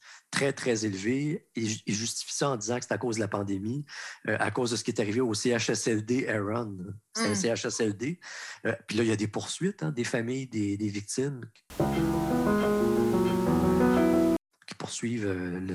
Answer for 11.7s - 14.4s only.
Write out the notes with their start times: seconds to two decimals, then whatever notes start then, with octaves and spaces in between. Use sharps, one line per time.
11.80 C#2
11.97 E3
12.13 E3
12.30 B3
12.47 G#3
12.63 G#3
12.80 A#2
12.96 A#2
13.13 F#3
13.29 F#3
13.47 E2
13.63 F#3
13.80 B3
13.97 E4
14.13 E4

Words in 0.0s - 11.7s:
très, très élevées. Ils, justifient ça en disant que c'est à cause de la pandémie, euh, à cause de ce qui est arrivé au CHSLD Aaron. C'est un mm. CHSLD. Euh, puis là, il y a des poursuites hein, des familles, des, des victimes